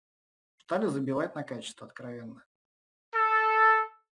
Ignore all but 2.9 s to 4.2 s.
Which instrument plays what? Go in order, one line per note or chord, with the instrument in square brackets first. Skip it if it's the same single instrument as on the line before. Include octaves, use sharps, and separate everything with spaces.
[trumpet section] A4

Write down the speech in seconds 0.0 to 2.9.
стали забивать на качество откровенно.